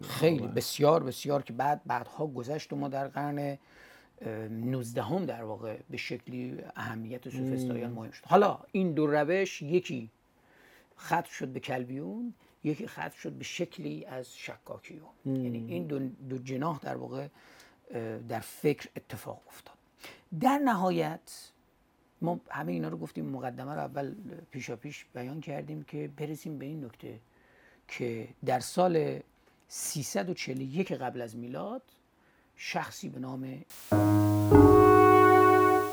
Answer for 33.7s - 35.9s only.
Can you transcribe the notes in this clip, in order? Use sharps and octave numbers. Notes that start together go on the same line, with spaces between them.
G#2
G1 F#2 D4 D#4 F#4 G#4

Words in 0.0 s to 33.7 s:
خیلی بسیار بسیار که بعد بعدها گذشت و ما در قرن 19 هم در واقع به شکلی اهمیت سوفستایان مهم شد. حالا این دو روش یکی خط شد به کلبیون یکی خط شد به شکلی از شکاکیون. یعنی این دو, دو جناح در واقع در فکر اتفاق افتاد. در نهایت ما همه اینا رو گفتیم مقدمه رو اول پیشا پیش بیان کردیم که برسیم به این نکته که در سال 341 قبل از میلاد شخصی به نام